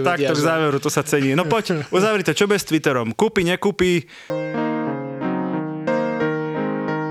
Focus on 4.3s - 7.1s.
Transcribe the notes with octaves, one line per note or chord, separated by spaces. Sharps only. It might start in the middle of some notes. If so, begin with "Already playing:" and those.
Already playing: D#3 C5
A#3 D#4
C#3
F#3 C4 D#4
D#3
A#3 D#4 C5
D#3 A#4
G#3 C4 D#4
D#3 A#4